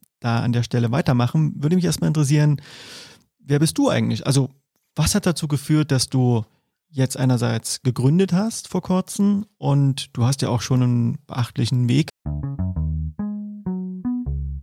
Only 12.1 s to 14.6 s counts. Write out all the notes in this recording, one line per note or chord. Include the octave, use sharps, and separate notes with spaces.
D2
C#3
F#2
D#2
G#3
F#3
B3
C#2